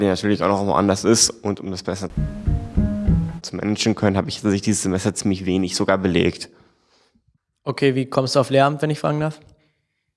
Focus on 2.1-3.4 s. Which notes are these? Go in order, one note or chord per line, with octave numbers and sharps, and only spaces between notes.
G#3
A#3
G#3
E3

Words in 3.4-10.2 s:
zu managen können, habe ich tatsächlich dieses Semester ziemlich wenig sogar belegt. Okay, wie kommst du auf Lehramt, wenn ich fragen darf?